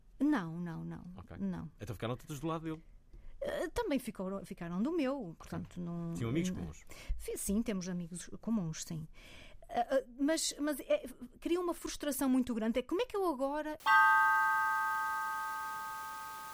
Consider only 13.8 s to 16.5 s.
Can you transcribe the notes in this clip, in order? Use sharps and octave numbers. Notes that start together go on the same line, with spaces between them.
A5 C#6 D#6 G6 B6 F7